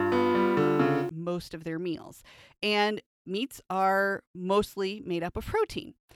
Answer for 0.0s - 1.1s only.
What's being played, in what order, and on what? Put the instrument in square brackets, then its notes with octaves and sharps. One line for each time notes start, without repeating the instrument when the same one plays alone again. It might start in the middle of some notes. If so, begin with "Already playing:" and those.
Already playing: [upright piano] G2 [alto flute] F4
[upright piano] B3
G3
D3
C#3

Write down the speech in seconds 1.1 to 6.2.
most of their meals. And meats are mostly made up of protein.